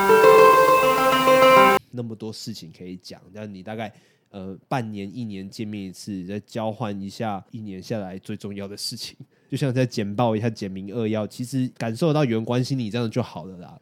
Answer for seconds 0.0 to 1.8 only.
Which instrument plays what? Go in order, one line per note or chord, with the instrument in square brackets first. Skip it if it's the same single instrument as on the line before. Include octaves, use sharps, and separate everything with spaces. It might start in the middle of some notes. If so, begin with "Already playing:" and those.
Already playing: [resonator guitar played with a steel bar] G3
A4
C5
C5
C5
C5
C4
C4
C4
C5
C4
G3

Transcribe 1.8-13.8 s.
那么多事情可以讲。但你大概呃半年一年见面一次，再交换一下一年下来最重要的事情。就像在简报一下简明扼要，其实感受到有人关心你这样就好了啦。